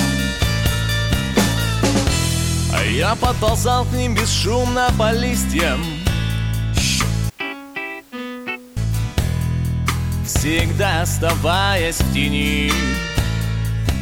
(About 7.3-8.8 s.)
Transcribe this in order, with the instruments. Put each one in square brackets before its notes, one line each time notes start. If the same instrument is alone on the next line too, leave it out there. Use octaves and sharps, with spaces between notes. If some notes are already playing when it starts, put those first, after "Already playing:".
[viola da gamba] C#4 [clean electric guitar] E4 G4
[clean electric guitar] E4 G4
[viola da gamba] B3
[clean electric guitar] F#4 A4